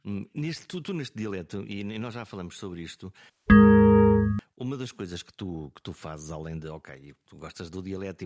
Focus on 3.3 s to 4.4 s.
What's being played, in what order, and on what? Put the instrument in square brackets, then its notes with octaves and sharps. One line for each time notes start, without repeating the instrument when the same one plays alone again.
[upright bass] D#2 G#2 [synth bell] G#3 [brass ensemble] G#4 A#4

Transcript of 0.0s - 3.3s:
Hum, neste, tu, tu, neste dialeto, e nós já falamos sobre isto,